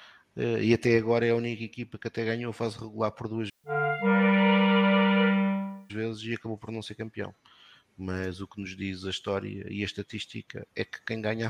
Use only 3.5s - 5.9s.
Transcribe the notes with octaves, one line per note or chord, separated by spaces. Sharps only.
D3 F5
G3 A#4 B4 D5